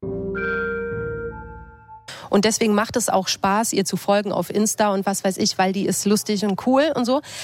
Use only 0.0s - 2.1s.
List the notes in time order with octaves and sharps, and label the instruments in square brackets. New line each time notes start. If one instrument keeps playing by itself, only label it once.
[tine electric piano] A1 F2 G3 [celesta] G4
[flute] A#4 [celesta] F6 G6 D7
[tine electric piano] A1 D2
[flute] A5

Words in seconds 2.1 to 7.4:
Und deswegen macht es auch Spaß, ihr zu folgen auf Insta und was weiß ich, weil die ist lustig und cool und so.